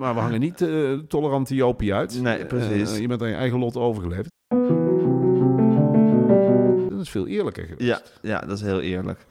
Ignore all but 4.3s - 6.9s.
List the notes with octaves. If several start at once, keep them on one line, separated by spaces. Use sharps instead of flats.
B3
E3
F#3
C3
F#3
C3
A3
D3
A3
B2
G3
B2
F#3